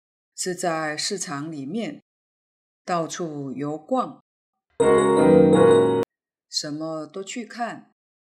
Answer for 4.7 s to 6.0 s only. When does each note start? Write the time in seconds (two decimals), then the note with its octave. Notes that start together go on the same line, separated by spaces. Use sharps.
4.80 C#3 G#3 C#4 F#4 A#4
4.98 A#4
5.16 F#2 D#3 A#3 D#4 B4
5.52 A#2 G#3 C#4 F#4 A#4 B4
5.71 A#4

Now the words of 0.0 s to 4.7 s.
是在市场里面到处游逛，